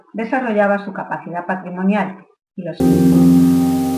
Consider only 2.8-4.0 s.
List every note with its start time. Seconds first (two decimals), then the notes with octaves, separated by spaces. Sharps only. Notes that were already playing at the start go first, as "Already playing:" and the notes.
Already playing: F2 D#3 C4 G4
2.93 F2
3.12 F2